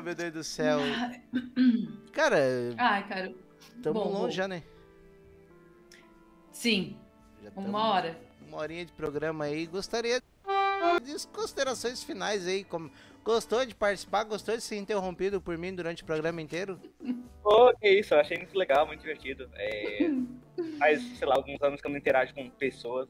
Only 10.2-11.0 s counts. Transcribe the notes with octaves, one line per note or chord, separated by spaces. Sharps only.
G4
F4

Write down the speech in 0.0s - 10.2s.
meu Deus do céu. Cara, Ai, cara, tamo Bom, longe bom. já, né? sim, Já tamo- uma hora. Uma horinha de programa aí. Gostaria